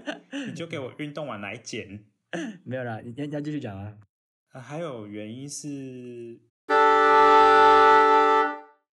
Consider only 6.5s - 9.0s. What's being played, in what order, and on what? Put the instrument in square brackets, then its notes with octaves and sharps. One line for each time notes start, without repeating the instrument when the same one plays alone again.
[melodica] D4 G4 A4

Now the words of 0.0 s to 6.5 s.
你就给我运动完来剪。没有啦，你你要继续讲啊。呃，还有原因是，